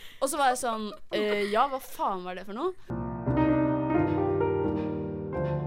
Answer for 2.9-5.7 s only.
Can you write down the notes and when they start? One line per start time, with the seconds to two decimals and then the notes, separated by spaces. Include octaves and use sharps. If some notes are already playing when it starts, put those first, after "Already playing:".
Already playing: C2 A#2 F3
3.26 C2 C3 G3 D4
3.37 D#4
3.48 D4
3.90 D#4
3.94 G2 D#3 G3 F4
4.18 G4
4.40 A#4
4.64 D#2 D#3 G3
5.33 D2 D3 F3 C5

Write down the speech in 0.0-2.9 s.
Og så var jeg sånn uh, Ja, hva faen var det for noe?